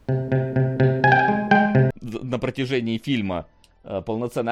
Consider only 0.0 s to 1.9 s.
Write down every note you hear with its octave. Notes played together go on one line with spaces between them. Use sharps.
C3
C3
C3
C3
C3 G#5
G5
G#5
G#3
G#3 G5
C3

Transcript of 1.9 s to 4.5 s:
на протяжении фильма полноценно.